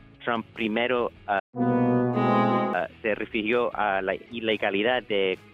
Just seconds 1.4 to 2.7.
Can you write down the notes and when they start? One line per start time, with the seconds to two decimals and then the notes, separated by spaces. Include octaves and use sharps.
1.57 C2 B2 A#3 B3
2.15 G#3 A3 C4 E4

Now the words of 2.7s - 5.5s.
se refirió a la ilegalidad de,